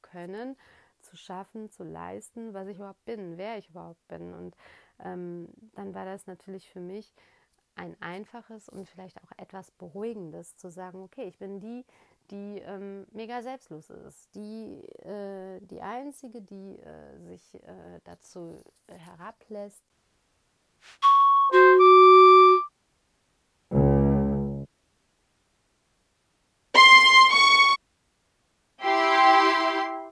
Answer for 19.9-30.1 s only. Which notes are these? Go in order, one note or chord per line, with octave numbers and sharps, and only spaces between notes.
C#6
F#4 C5
D6
C#2
C6
C#6
E4 G4 C6